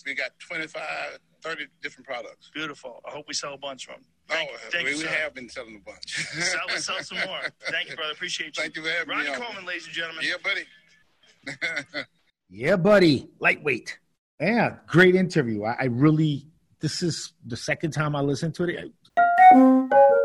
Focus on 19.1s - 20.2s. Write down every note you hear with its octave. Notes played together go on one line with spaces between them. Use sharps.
F5 F6
F#5 A#6
C4
C#5 G#5
A#4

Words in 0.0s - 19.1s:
supplements. We got 25, 30 different products. Beautiful. I hope we sell a bunch from. 'em. Thank, oh, thank we, you, we have been selling a bunch. Sell, sell some more. Thank you, brother. Appreciate you. Thank you for having Ronnie me on. Coleman, ladies and gentlemen. Yeah, buddy. Yeah, buddy. Lightweight. Yeah, great interview. I, I really, this is the second time I listened to it.